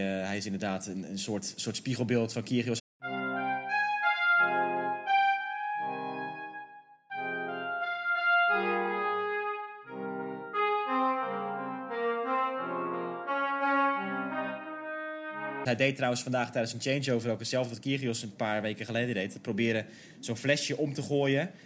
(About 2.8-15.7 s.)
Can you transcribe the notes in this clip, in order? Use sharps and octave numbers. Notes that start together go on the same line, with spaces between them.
C3 G3 F5
G5
G#5
F5
C3 F3 G#3 G#5
G#5
G5
G#5
C3 D#3 G3
C3 F3 G#3 G5
F5
F5
F5
A#2 G3 G#4
G#4
C3 D#3 G3 A#4
A#4
G#4
C4
C#3 G3 A#3
C4
A#3
C4
C3 F3 G#3 C#4
A#3
C#4
C#4
C3 G3 C#4
D#4
D#4
C#3 G#3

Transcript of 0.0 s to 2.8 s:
eh, hij is inderdaad een, een soort, soort spiegelbeeld van Kyrgios.